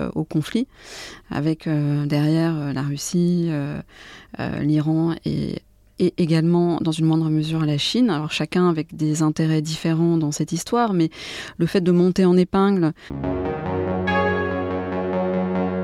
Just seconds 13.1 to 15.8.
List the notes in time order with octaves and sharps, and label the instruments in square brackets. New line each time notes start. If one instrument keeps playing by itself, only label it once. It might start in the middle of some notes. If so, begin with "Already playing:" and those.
Already playing: [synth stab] C#2
F#2
D#3
F#2
F#2
F#2 G#4 C#5
F#2
F#2
F#2
F#2
F#2
F#2
F#2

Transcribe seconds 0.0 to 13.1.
au conflit, avec derrière la Russie, l'Iran et et également dans une moindre mesure la Chine. Alors chacun avec des intérêts différents dans cette histoire, mais le fait de monter en épingle